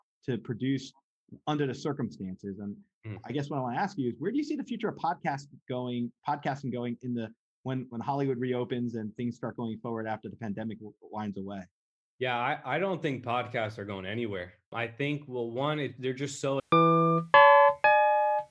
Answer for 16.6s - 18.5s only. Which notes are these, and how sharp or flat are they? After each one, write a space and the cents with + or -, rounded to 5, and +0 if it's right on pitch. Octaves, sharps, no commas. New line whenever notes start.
E3 +0 D6 +25
C#5 +40 A5 -20 C6 -45
D5 +45 G#5 +30